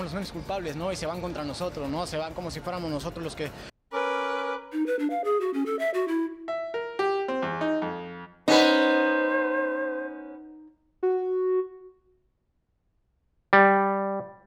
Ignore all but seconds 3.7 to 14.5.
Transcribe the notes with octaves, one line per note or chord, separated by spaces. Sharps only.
C#4 A#4 B4 D6
D#4
B4
D4
F5
G#4
F#4
C#4
A4
E5
F#4
E4
E5
A#4
G4
C4
E2
D#4
F2
B3 C#4 D#4 B4 C5
F#4
G3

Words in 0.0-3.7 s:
los menos culpables, ¿no? Y se van contra nosotros, ¿no? Se van como si fuéramos nosotros los que